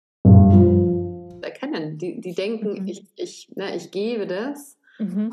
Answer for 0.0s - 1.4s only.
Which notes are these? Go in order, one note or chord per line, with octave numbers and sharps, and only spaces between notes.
G2
F3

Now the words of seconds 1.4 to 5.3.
erkennen. Die, die denken, mhm. ich, ich, ne, ich gebe das mhm.